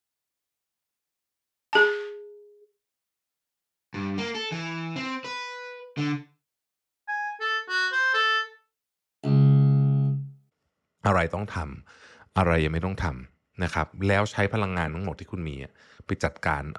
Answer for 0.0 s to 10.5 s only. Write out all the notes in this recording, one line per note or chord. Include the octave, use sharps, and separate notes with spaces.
G#4 A5
G2
A#3
A4
E3
C4
B4
D3
G#5
A4
F#4
C5
A4
C#2